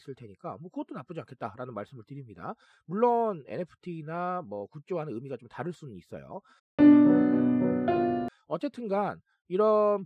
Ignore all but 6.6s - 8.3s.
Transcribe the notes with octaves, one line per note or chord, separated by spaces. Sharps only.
B2 D4
F#3 B3
B2
F#3 B3
B2 F4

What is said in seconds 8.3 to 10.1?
어쨌든간 이런